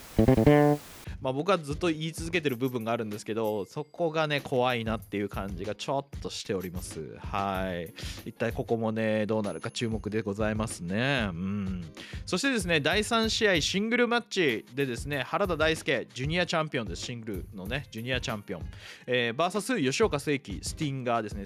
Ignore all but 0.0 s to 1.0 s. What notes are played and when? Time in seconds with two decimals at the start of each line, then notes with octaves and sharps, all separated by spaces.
0.19 A2
0.28 C3
0.37 A2
0.46 D3